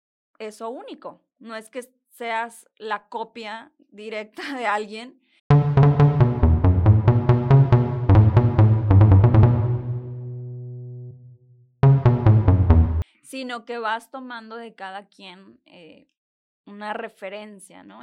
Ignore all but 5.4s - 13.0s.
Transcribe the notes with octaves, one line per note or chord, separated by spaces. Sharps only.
D3
C#3
D3
D3
B2
E2
F#2
A2
B2
B2
C#3
B2
G2
A2
B2
A2
G2
A2
G2
B2
A2
B2
C#3
B2
A2
F#2
E2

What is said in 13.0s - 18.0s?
sino que vas tomando de cada quien eh, una referencia, ¿no?